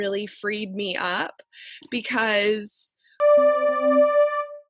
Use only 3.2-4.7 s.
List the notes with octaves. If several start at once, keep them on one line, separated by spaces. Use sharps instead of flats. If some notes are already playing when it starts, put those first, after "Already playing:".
Already playing: D5
C4
C4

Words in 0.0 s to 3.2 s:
really freed me up because